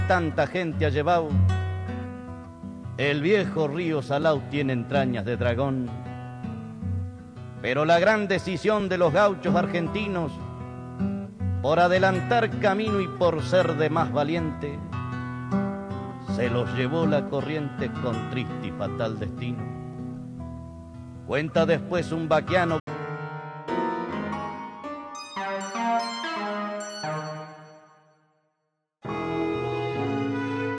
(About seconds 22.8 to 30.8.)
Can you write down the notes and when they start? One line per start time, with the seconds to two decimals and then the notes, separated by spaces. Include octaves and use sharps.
22.87 D3 D#3
23.68 F3 F#3 A#3 B3 E4
24.08 F2 D#3 G#3
24.32 G#5 A#5 C#6
24.84 D4
25.15 D#6
25.36 G3
25.61 F#6
25.75 A#3
25.99 C6
26.24 E4
26.36 G#3
26.80 F#6
27.03 D#3
29.05 E1 E4 G#4 C#6
29.55 B2 F4 B4
29.95 A2 C#3 A3 F#4 D#6 F#6
30.32 A4 B4